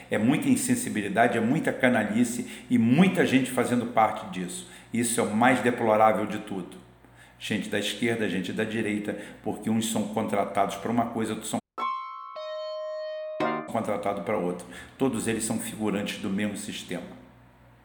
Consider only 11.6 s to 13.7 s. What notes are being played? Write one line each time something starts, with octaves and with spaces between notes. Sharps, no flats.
C6 C#6 E6
D#5
D#2 D#4 F#4 C5 D5 F5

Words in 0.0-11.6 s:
É muita insensibilidade, é muita canalice e muita gente fazendo parte disso. Isso é o mais deplorável de tudo. Gente da esquerda, gente da direita, porque uns são contratados para uma coisa, outros são